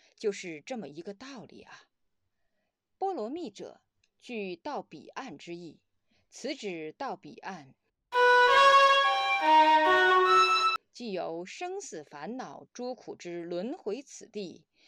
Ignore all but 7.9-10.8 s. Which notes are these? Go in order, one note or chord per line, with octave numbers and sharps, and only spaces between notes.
B4
C#5
G5
D#4
F#4
E6